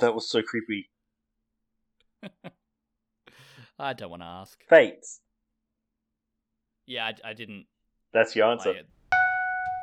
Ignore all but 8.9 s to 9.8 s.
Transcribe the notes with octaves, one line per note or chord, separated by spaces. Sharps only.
F#5